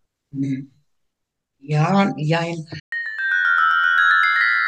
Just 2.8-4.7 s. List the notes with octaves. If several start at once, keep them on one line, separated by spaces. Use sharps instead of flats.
A#6
A6
G6
F#6
F6
E6
F6
F#6
G#6
A6
C7
A#6
B6